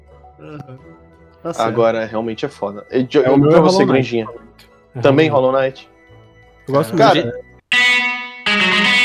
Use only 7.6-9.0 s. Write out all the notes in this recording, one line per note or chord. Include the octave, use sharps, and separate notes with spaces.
B3
G#3
F#3
G#3
B3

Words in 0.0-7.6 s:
Tá. Agora realmente é foda. E, de- É o meu pra é você. Granjinha. Também Hollow Knight? Eu gosto Cara, muito.